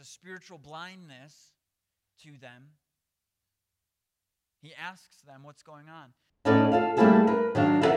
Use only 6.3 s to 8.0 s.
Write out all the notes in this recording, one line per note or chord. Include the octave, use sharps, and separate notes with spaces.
A2 B3 C#4 D#4 A4 D5
F4 A4 F5
G3 A3 A#3 E4 G#4 A4
A#4 B4
D#3 F#3 D4 F5
E4 A4 A#4 C5 E5 F#5